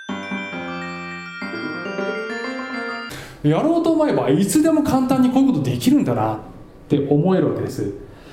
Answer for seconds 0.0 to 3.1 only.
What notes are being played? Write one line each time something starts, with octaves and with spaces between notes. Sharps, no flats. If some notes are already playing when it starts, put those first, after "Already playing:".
Already playing: G6
G2 G7
D7
G2
G7
F2 F6
D6
A#6
D6
A#6
F6
G2 C7
A2 F6
D#3
F3 F6
G3 F7
G3 F6
A3
C7
A#3 A6
C4 C7
C4 C7
C4
A#3 C7
A#3 D#6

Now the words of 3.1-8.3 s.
やろうと思えばいつでも簡単にこういうことできるんだなって思えるわけです。